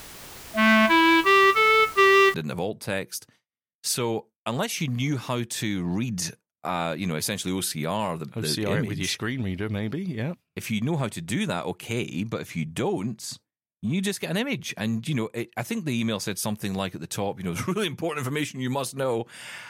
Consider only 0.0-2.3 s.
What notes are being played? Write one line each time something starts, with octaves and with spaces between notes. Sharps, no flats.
A3
E4
G4
A4
G4